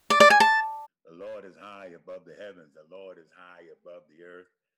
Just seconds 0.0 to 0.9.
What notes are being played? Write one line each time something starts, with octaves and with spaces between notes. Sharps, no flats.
D5
D5
G#5
A5